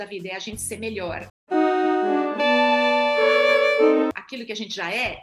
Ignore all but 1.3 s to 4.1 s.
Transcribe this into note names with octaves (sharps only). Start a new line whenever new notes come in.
D#4 F#4
G#3 D4
B3 D5 A5
A4 B4 C#5
C4 D#4 A4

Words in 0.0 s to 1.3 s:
da vida é a gente ser melhor,